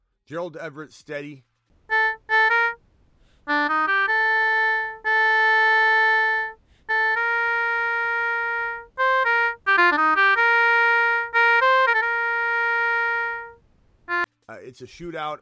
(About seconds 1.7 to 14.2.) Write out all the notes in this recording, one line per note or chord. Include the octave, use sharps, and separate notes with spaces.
A4
A4
A#4
D4
D#4
G4
A4
A4
A4
A#4
C5
A#4
G4
F4
D4
D#4
G4
A#4
A#4
C5
A#4
A4
A#4
F4